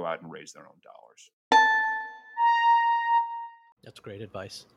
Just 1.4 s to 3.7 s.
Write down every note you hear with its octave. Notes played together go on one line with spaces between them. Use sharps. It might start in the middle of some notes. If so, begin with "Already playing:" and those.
A5
A#5